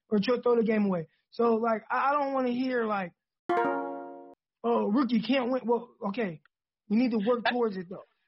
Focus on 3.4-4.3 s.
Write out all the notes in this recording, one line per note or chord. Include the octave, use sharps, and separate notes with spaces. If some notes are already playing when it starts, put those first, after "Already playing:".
F4
A#4
C#4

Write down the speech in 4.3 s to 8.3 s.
oh rookie can't win. Well, okay, we need to work towards it though.